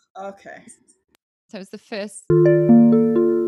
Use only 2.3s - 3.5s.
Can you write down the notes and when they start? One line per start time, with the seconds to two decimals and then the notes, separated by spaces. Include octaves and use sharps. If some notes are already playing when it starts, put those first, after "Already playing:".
Already playing: D#3 F4 A4
2.46 D5
2.69 A#3
2.92 A4
3.16 F4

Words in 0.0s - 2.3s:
Ah, okay. So it was the first.